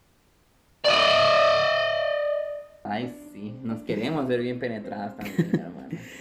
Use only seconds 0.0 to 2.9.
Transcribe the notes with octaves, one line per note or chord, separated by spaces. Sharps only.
D5 D#5